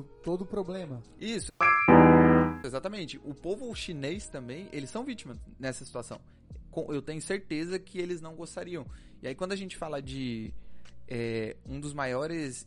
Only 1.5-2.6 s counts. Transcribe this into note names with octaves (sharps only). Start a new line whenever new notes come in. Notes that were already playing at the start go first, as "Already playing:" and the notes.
D6 E6 G#6 C7 D7
E2 G3 B3 D#4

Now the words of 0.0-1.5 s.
todo o problema. Isso,